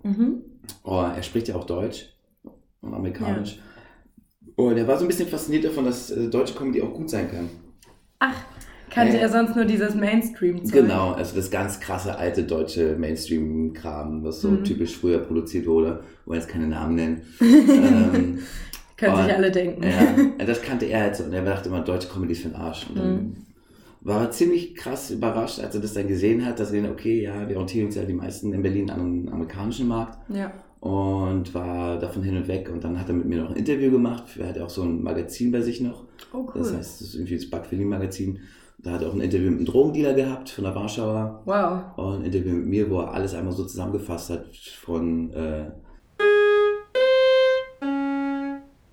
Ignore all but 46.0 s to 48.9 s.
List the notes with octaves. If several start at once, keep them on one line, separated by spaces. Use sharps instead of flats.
G#4
C5
C#4